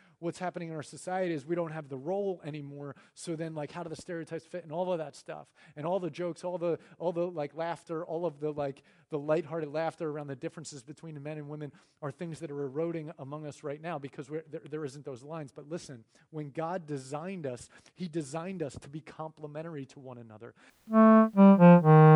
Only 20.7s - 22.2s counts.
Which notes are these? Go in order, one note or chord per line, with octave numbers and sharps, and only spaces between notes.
A3
G3
F3
D#3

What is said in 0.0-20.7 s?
what's happening in our society is we don't have the role anymore. So then, like, how do the stereotypes fit and all of that stuff and all the jokes, all the all the like laughter, all of the like the lighthearted laughter around the differences between men and women are things that are eroding among us right now because there, there isn't those lines. But listen, when God designed us, He designed us to be complementary to one another.